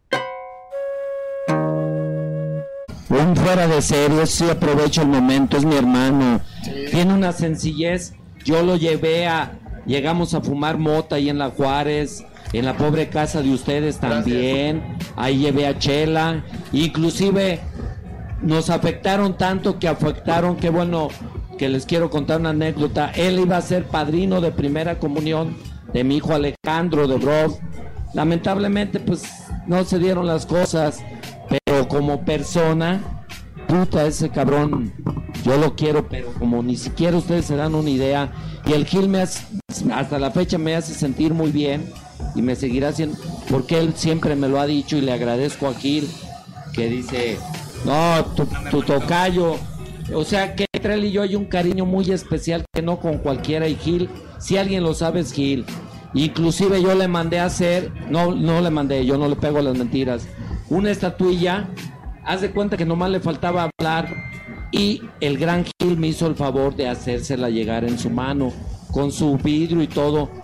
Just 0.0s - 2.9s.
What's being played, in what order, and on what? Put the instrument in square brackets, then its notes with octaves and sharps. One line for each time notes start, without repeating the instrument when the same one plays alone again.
[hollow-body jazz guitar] C5 F#5 B5
[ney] C#5
[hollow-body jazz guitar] D#2 D#3